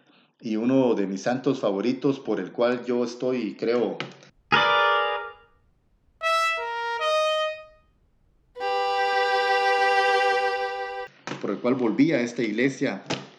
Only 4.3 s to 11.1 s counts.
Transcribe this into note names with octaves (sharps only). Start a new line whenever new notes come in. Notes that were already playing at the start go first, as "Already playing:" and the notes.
G#4 A#4 B4 D5
E5
A#4
D#5
G4 B4